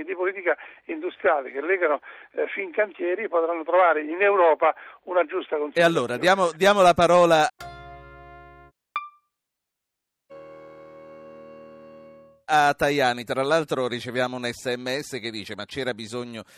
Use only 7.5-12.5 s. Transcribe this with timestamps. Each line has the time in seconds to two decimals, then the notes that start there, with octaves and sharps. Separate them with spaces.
7.60 B1 C#3 F4 F5
8.96 D6
10.31 D#2 A#2 C#5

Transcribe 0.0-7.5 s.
di politica industriale che legano eh, Fincantieri potranno trovare in Europa una giusta considerazione. E allora diamo, diamo, la parola